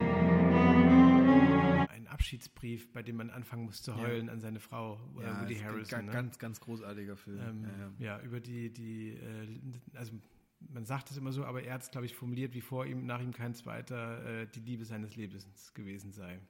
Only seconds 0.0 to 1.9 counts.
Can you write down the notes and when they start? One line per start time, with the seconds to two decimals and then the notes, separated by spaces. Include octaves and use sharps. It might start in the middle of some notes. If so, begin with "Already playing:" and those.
Already playing: F2 C3 E3 G3 A#3
0.48 B3
0.86 C4
1.26 F2 D3 F#3 C#4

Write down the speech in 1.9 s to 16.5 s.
einen Abschiedsbrief, bei dem man anfangen muss zu heulen ja. an seine Frau, oder ja, Woody Harrison. Ganz, ne? ganz, ganz großartiger Film. Ähm, ja, über die, die, äh, also man sagt es immer so, aber er hat es, glaube ich, formuliert, wie vor ihm, nach ihm kein zweiter, äh, die Liebe seines Lebens gewesen sei.